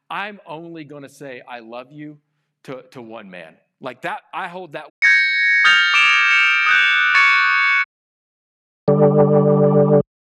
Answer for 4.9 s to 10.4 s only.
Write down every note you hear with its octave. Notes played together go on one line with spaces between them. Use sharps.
G6 G#6 A#6 C#7
D#6 F6 G6 A6 A#6 F7
D6 D7 E7
C#7
D#6 F#6 G6
C#6 G#6 A6 C#7
D3 G3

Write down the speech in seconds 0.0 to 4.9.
I'm only gonna say I love you to, to one man. Like that, I hold that